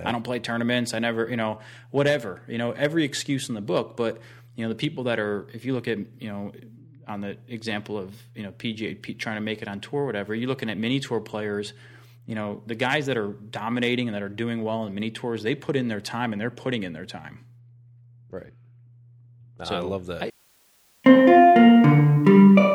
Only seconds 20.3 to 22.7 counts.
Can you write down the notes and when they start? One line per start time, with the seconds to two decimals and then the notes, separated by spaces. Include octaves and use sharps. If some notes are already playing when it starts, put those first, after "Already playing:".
21.06 C4
21.27 F4
21.56 A#3
21.84 D3
22.26 G3
22.57 D5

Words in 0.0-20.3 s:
I don't play tournaments. I never, you know, whatever. You know, every excuse in the book. But you know, the people that are, if you look at, you know, on the example of you know PGA P, trying to make it on tour, whatever, you're looking at mini tour players you know, the guys that are dominating and that are doing well in mini tours, they put in their time and they're putting in their time. Right. So I love that.